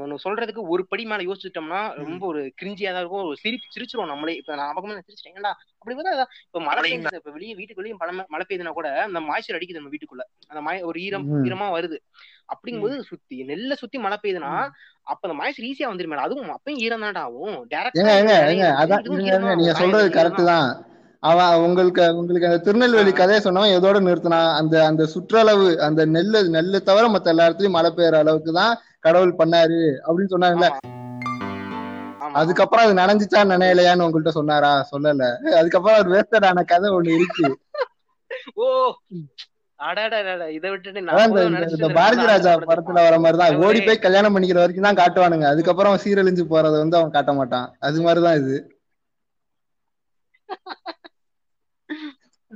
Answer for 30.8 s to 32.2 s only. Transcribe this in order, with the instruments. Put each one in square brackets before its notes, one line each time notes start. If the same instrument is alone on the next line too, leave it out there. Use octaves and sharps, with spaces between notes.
[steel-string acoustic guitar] B2
[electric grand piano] D6 C7
[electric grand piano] G2 [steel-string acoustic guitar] D4 E5
[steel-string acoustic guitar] B3 D4 A4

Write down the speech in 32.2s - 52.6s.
அதுக்கப்புறம் அது நனைஞ்சிச்சா நனையலையான்னு உங்கள்ட்ட சொன்னாரா? சொல்லல. அதுக்கப்புறம் ஒரு வேஸ்டடான கதை ஒண்ணு இருக்கு. ஓ. பாரதி ராஜா படத்துல வர மாதிரிதான். ஓடி போய் கல்யாணம் பண்ணிக்கிற வரைக்கும் தான் காட்டுவானுங்க. அதுக்கப்புறம் சீரழிஞ்சு போறத வந்து அவன் காட்ட மாட்டான். அது மாதிரிதான் இது.